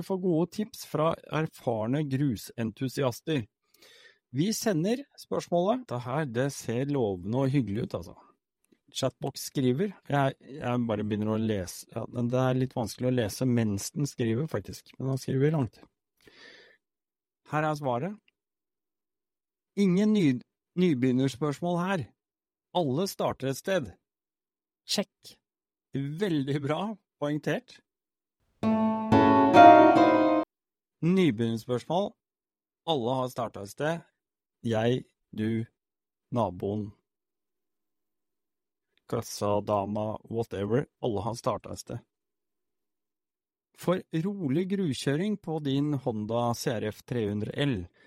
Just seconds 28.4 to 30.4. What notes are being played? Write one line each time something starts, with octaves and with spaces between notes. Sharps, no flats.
A3
C#4 E4 F#4 G#4 A4
D#4 E4 F#4 D5 D#5 F5
D#4 E4 C5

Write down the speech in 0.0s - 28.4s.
for gode tips fra erfarne grusentusiaster. Vi sender spørsmålet. Dette her, det ser lovende og hyggelig ut, altså. Chatbox skriver. Jeg, jeg, bare begynner å lese. Ja, det er litt vanskelig å lese mens den skriver, faktisk, men han skriver langt. Her er svaret. Ingen ny, nybegynnerspørsmål her. Alle starter et sted. Sjekk. Veldig bra poengtert.